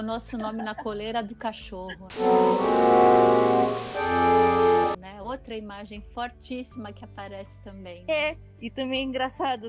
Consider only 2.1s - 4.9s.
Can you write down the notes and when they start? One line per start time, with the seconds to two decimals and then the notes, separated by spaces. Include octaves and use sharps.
2.16 F#3 G3 B3 C4 A4
2.55 A#2 G#3 C4 F#4 G4
3.95 F2 G#4 A4 D5 G5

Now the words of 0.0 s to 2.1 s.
o nosso nome na coleira do cachorro,